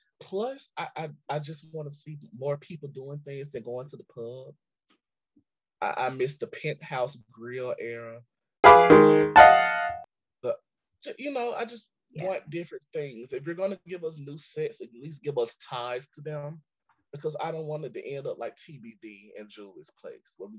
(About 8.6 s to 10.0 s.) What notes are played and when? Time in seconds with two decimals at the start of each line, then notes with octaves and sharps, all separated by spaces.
8.64 G#4 B4 F5 B5 D6
8.90 D#3 G#3
9.36 D#5 F5 F#5 A5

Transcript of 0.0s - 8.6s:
Plus, I I, I just want to see more people doing things than going to the pub. I, I miss the penthouse grill era.